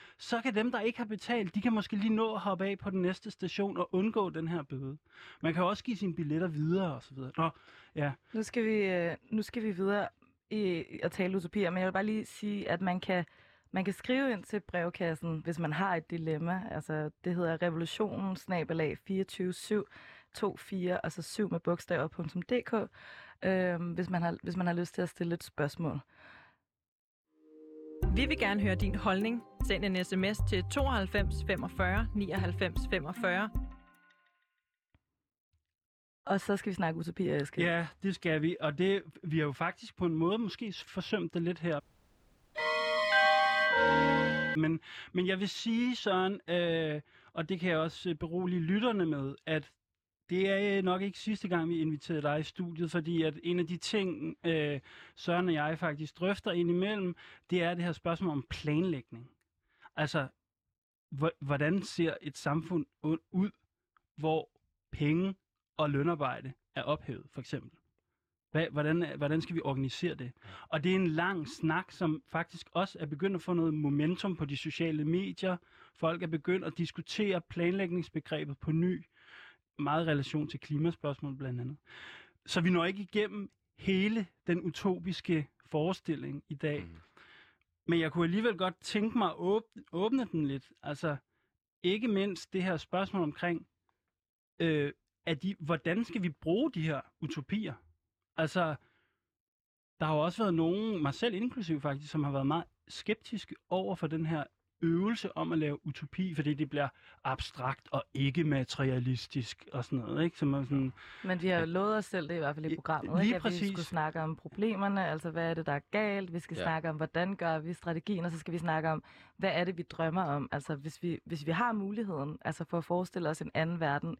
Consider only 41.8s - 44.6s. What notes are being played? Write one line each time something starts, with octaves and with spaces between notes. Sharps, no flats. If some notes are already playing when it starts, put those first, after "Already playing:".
A#4 D#5 C6 C#6 B6
G5 G6 B6 F#7
D#2 C#4 A#4 C5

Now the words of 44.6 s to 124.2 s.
Men, men jeg vil sige, Søren, øh, og det kan jeg også berolige lytterne med, at det er nok ikke sidste gang, vi inviterede dig i studiet, fordi at en af de ting, øh, Søren og jeg faktisk drøfter indimellem, det er det her spørgsmål om planlægning. Altså, hvordan ser et samfund ud, hvor penge og lønarbejde er ophævet, for eksempel? Hvordan, hvordan skal vi organisere det? Og det er en lang snak, som faktisk også er begyndt at få noget momentum på de sociale medier. Folk er begyndt at diskutere planlægningsbegrebet på ny. Meget relation til klimaspørgsmål blandt andet. Så vi når ikke igennem hele den utopiske forestilling i dag. Mm. Men jeg kunne alligevel godt tænke mig at åbne, åbne den lidt. Altså, ikke mindst det her spørgsmål omkring, øh, at de, hvordan skal vi bruge de her utopier? Altså, der har jo også været nogen, mig selv inklusiv faktisk, som har været meget skeptiske over for den her øvelse om at lave utopi, fordi det bliver abstrakt og ikke materialistisk og sådan noget. Ikke? Som er sådan, Men vi har jo lovet os selv det i hvert fald i programmet, lige ikke? at præcis. vi skulle snakke om problemerne, altså hvad er det, der er galt, vi skal ja. snakke om, hvordan gør vi strategien, og så skal vi snakke om, hvad er det, vi drømmer om. Altså hvis vi, hvis vi har muligheden altså for at forestille os en anden verden